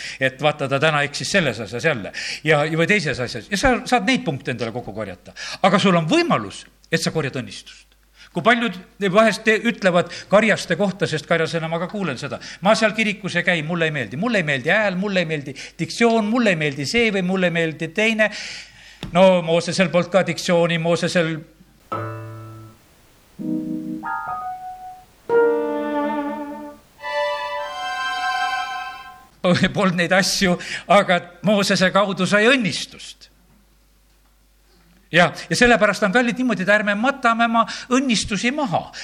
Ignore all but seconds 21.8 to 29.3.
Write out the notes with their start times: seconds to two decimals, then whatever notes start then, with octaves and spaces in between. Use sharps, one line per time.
21.92 A2 C#5 D5 E6
23.39 E3 G3 A3 B3 D#4
24.03 G5 A5 A#5 D#6 F6 G#6
24.27 C#2 F#5 D#6
24.41 F#5
25.30 A3 D4 A#4
27.01 D5 A5 B5
27.60 F#5 G5 C6 E6 G6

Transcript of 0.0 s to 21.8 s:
et vaata, ta täna eksis selles asjas jälle ja, või teises asjas ja sa saad neid punkte endale kokku korjata. aga sul on võimalus, et sa korjad õnnistust kui paljud vahest ütlevad karjaste kohta, sest karjasena ma ka kuulen seda, ma seal kirikus ei käi, mulle ei meeldi, mulle ei meeldi hääl, mulle ei meeldi diktsioon, mulle ei meeldi see või mulle ei meeldi teine. no Moosesel polnud ka diktsiooni, Moosesel